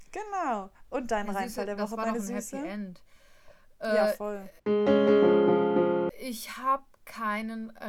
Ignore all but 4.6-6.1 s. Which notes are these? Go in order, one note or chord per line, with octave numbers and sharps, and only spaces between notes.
G#3
G#3 C#4
G#3 C#4
F3
G#3
F3
F3